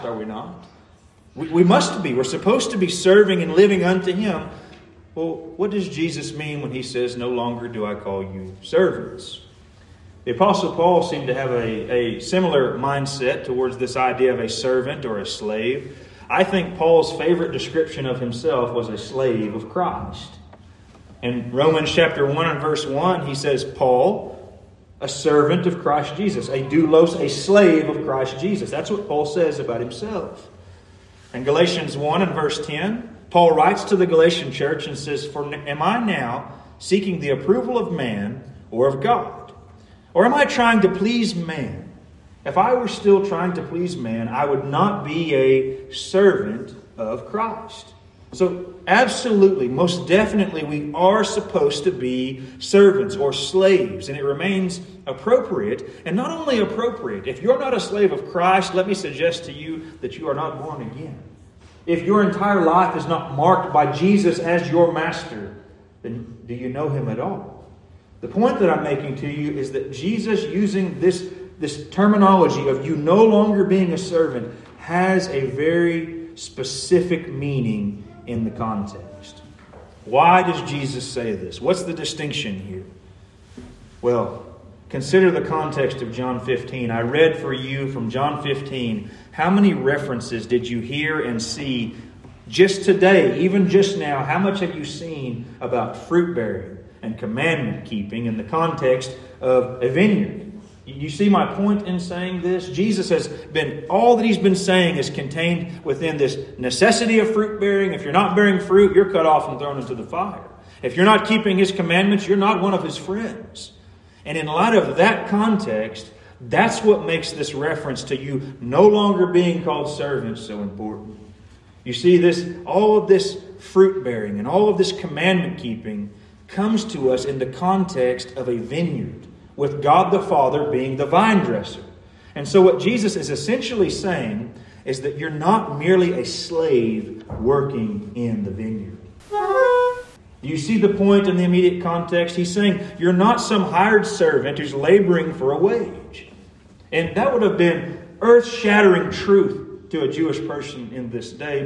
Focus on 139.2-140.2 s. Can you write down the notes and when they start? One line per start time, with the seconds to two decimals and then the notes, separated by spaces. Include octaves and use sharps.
139.33 G#4
139.40 F#4
139.47 G4
139.54 C5
139.62 B4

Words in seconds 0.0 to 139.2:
are we not? We, we must be. We're supposed to be serving and living unto him. Well, what does Jesus mean when he says, No longer do I call you servants? The Apostle Paul seemed to have a, a similar mindset towards this idea of a servant or a slave. I think Paul's favorite description of himself was a slave of Christ. In Romans chapter 1 and verse 1, he says, Paul, a servant of Christ Jesus, a doulos, a slave of Christ Jesus. That's what Paul says about himself. In Galatians 1 and verse 10, Paul writes to the Galatian church and says, For am I now seeking the approval of man or of God? Or am I trying to please man? If I were still trying to please man, I would not be a servant of Christ. So, absolutely, most definitely, we are supposed to be servants or slaves, and it remains appropriate. And not only appropriate, if you're not a slave of Christ, let me suggest to you that you are not born again. If your entire life is not marked by Jesus as your master, then do you know him at all? The point that I'm making to you is that Jesus, using this, this terminology of you no longer being a servant, has a very specific meaning in the context. Why does Jesus say this? What's the distinction here? Well, consider the context of John 15. I read for you from John 15 how many references did you hear and see just today, even just now? How much have you seen about fruit bearing and commandment keeping in the context of a vineyard? You see my point in saying this? Jesus has been, all that he's been saying is contained within this necessity of fruit bearing. If you're not bearing fruit, you're cut off and thrown into the fire. If you're not keeping his commandments, you're not one of his friends. And in light of that context, That's what makes this reference to you no longer being called servants so important. You see, this all of this fruit bearing and all of this commandment keeping comes to us in the context of a vineyard, with God the Father being the vine dresser. And so, what Jesus is essentially saying is that you're not merely a slave working in the vineyard.